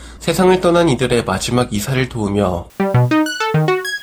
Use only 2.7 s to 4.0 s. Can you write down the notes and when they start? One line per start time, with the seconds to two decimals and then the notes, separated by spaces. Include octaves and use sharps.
2.80 G3
2.94 B2
3.11 D#4
3.26 F#6
3.40 A4
3.54 D#3
3.68 F#4
3.85 G#6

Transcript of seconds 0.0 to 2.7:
세상을 떠난 이들의 마지막 이사를 도우며